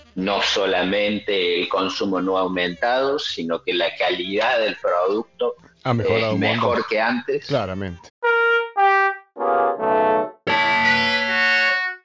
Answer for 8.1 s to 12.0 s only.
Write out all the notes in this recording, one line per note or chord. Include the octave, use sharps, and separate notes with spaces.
A#4
G4
A#3 B3 C#4 F4 G4 G#4
B1 C#3 A3
E4 C#5 A5
B4
F#4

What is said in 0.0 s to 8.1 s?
no solamente el consumo no ha aumentado, sino que la calidad del producto Ha mejorado es mejor que antes Claramente.